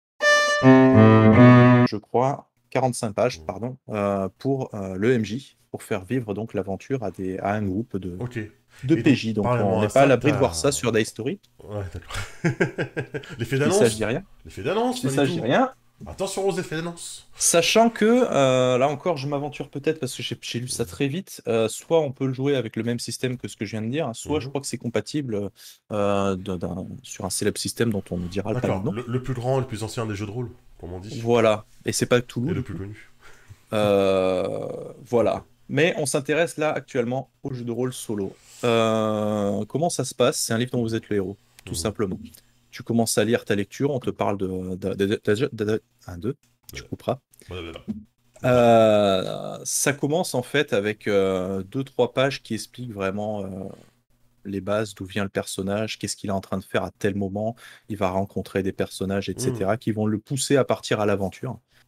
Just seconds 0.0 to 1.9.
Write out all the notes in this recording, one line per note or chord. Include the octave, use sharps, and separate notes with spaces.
D5
C3
A2
B2